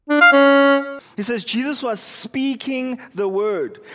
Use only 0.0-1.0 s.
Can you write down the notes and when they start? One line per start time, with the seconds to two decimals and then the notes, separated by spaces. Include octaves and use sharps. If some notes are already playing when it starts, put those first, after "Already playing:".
0.09 D4
0.21 F5
0.32 C#4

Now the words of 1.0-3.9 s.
he says Jesus was speaking the word.